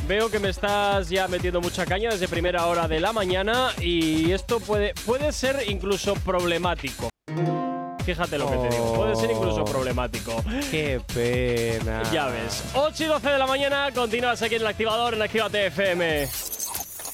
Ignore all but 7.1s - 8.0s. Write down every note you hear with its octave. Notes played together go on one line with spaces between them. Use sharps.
D#3
F3
C4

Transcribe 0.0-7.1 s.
Veo que me estás ya metiendo mucha caña desde primera hora de la mañana y esto puede, puede ser incluso problemático.